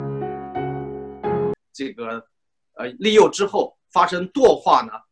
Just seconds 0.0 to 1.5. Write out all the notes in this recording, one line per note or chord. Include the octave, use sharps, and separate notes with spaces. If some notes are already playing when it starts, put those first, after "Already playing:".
Already playing: C#2 C#3 G#3
F#4 F#5
C#2 C#3 G#3 F#4 F#5
F#2 C#3 F3 G#3 G#4 G#5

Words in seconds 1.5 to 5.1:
这个呃利诱之后发生惰化呢？